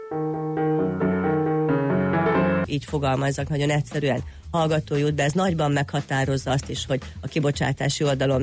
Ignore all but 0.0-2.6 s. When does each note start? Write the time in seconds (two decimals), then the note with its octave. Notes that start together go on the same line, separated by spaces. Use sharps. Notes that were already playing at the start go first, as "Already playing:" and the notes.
Already playing: A4
0.11 D#3
0.34 D#3
0.57 D#3
0.79 F#2
1.00 F#2 A4
1.24 D#3
1.46 D#3
1.69 C#3
1.90 F#2
2.13 E3
2.26 A4
2.35 F#2 C5